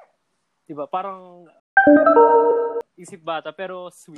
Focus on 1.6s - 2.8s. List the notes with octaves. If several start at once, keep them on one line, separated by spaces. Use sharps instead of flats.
G5
D4
D#5
E5
A#4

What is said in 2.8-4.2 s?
isip bata, pero sweet.